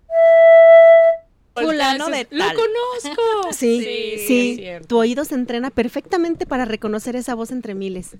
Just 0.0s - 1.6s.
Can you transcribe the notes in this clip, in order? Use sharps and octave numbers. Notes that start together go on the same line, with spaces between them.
E5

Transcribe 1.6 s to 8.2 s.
fulano de ¡Lo tal". conozco! Sí, sí, tu oído se entrena perfectamente para reconocer esa voz entre miles.